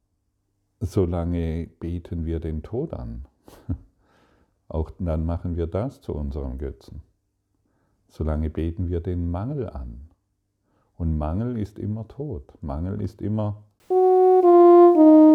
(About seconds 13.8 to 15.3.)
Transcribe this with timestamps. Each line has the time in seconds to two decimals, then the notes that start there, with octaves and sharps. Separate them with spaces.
13.91 F#4
14.43 F4
14.96 D#4